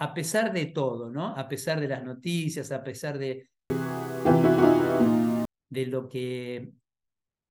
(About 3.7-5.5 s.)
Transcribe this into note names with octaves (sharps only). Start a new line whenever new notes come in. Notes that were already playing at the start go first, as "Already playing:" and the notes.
Already playing: C3 E3 F#4 G#4
C3 E3 F4 G4
E4 F#4
F#4
D#4 F4
A#2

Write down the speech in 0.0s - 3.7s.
A pesar de todo, ¿no? A pesar de las noticias, a pesar de,